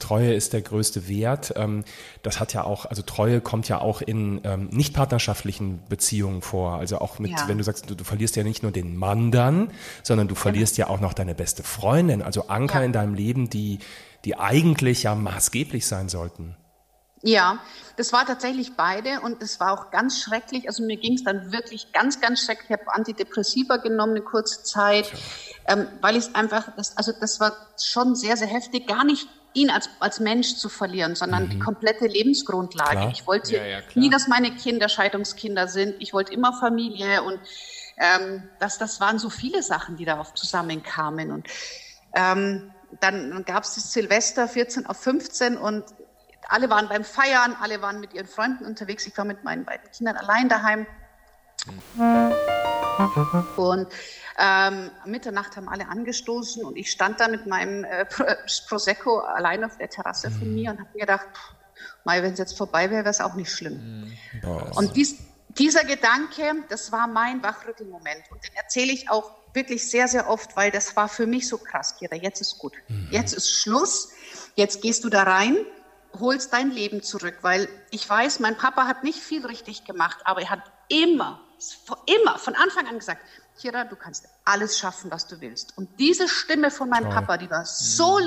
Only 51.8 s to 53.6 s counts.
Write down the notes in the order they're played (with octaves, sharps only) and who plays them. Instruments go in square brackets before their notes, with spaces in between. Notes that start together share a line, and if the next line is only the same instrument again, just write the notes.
[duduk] A#3
[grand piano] D5
D5
F5
A#5
D6
[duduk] G3 [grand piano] C6
[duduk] D3 [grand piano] D6
[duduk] F3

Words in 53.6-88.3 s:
Und ähm, Mitternacht haben alle angestoßen und ich stand da mit meinem äh, Prosecco allein auf der Terrasse von mhm. mir und habe mir gedacht, mal, wenn es jetzt vorbei wäre, wäre es auch nicht schlimm. Mhm. Und dies, dieser Gedanke, das war mein Wachrüttelmoment und den erzähle ich auch wirklich sehr, sehr oft, weil das war für mich so krass, Kira, jetzt ist gut. Mhm. Jetzt ist Schluss. Jetzt gehst du da rein, holst dein Leben zurück, weil ich weiß, mein Papa hat nicht viel richtig gemacht, aber er hat immer, immer von Anfang an gesagt, Kira, du kannst alles schaffen, was du willst. Und diese Stimme von meinem Toll. Papa, die war so mhm.